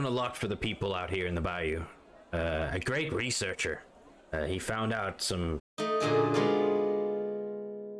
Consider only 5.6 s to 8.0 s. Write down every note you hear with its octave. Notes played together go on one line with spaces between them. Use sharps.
A3 D#4
F#2 A#2 D3 G#4
G#3 B3 F4 D5 F5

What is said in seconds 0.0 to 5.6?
a lot for the people out here in the bayou. Uh, a great researcher. Uh, he found out some